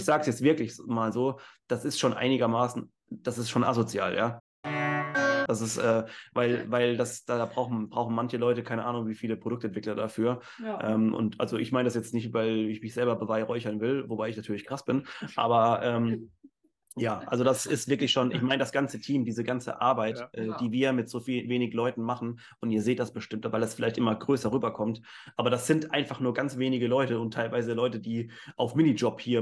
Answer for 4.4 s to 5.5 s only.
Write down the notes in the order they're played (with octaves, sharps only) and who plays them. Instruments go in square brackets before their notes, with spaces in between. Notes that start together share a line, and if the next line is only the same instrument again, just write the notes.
[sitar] B2 D3
[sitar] A#2 C#4 [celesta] G6